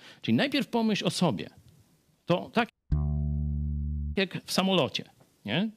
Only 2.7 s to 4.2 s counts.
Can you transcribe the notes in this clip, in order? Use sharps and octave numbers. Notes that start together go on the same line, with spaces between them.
D2